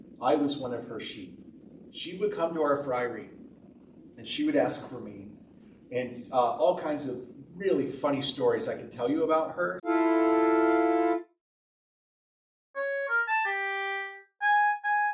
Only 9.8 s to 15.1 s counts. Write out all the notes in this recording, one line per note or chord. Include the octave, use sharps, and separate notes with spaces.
E4 F4 A4 F5
C#5
A#4
A5
G4
G#5
G#5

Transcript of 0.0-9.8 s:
I was one of her sheep she would come to our friary and she would ask for me. And uh, all kinds of really funny stories I could tell you about her.